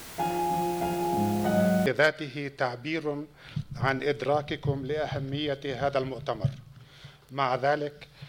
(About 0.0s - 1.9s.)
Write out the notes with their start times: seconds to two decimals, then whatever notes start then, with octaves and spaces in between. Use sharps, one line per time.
0.18 F3 F5 G#5
0.50 F3
0.81 F3 F5 G#5
1.13 G#2
1.44 F#3 D#5 F#5